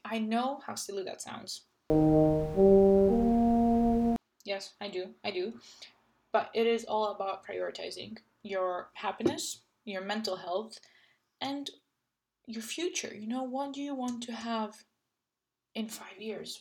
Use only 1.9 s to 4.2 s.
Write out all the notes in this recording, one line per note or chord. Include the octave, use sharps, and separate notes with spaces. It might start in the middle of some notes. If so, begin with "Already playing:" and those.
Already playing: D#3
G3
A#3